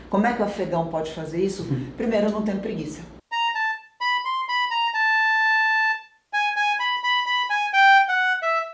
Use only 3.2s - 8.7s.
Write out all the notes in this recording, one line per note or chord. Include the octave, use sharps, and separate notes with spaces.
A#5
A5
B5
C6
B5
A#5
A5
G#5
G#5
B5
B5
B5
G#5
G5
F#5
E5